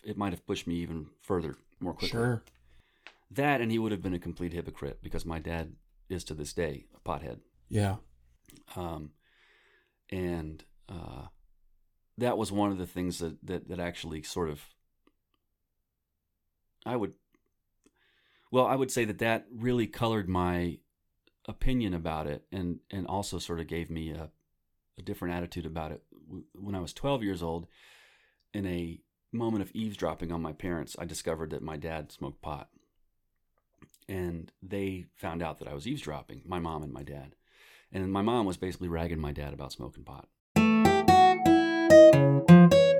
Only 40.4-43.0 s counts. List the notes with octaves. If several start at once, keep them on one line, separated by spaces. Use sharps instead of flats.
A3
G4
F#4
E4
D#5
C#3
F3
C#5